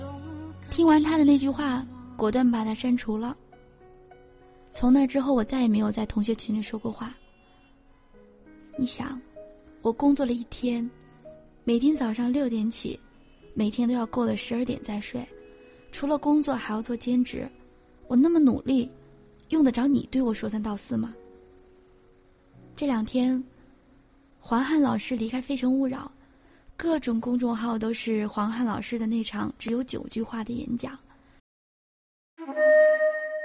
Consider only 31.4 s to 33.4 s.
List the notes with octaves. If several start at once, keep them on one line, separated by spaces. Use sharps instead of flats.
E4
C#4
D#5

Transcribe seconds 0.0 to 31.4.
听完他的那句话，果断把他删除了。从那之后，我再也没有在同学群里说过话。你想，我工作了一天，每天早上六点起，每天都要过了十二点再睡，除了工作还要做兼职，我那么努力，用得着你对我说三道四吗？这两天，黄汉老师离开《非诚勿扰》。各种公众号都是黄汉老师的那场只有九句话的演讲，